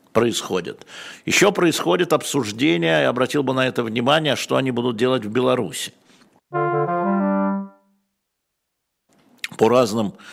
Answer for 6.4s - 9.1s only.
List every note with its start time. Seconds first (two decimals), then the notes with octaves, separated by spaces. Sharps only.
6.53 D3 F4
6.71 D3
6.86 F3 F4
7.04 G3
7.20 D4